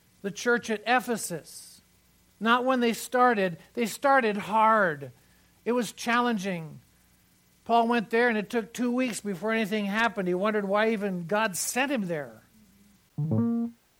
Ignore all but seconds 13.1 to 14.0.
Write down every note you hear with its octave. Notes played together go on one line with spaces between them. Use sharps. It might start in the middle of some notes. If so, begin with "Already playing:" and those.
D3
D#3
A2
A#3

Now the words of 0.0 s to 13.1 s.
the church at Ephesus. Not when they started, they started hard. It was challenging. Paul went there and it took two weeks before anything happened. He wondered why even God sent him there.